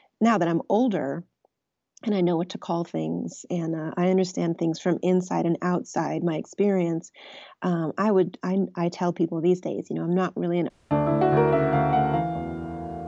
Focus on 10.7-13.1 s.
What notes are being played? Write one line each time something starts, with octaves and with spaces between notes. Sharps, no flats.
D2 D4
D2 E4
F#4
D2 A#4
C#3 E5
D2 F5
D2 F#5
E3 F5
E2